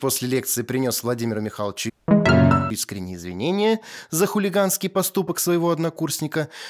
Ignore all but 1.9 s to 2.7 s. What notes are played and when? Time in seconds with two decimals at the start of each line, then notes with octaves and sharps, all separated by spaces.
2.08 E3 G#3
2.26 F#2 A#2 C#3 E5 F6
2.51 E6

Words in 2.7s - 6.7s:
искренние извинения за хулиганский поступок своего однокурсника,